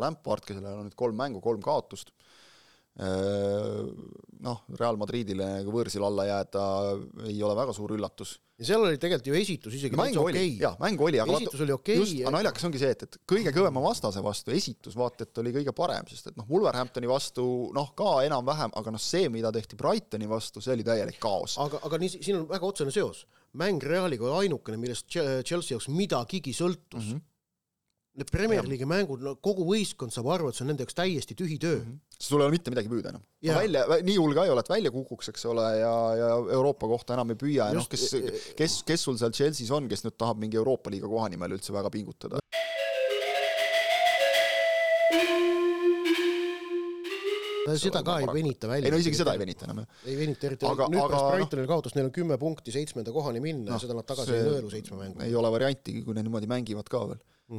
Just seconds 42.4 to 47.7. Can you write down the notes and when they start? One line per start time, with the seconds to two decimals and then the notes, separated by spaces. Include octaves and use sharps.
42.53 E5
42.77 C#5
42.93 C5
43.09 G#4
43.20 E5
43.25 F5
43.34 C#5
43.42 E5
43.57 E5
43.73 E5
43.89 F5
44.05 E5
44.19 C#5
44.33 E5
45.12 E4
45.18 F4
46.05 E4
46.14 F4
47.05 F4
47.10 G4
47.26 G#4
47.42 G#4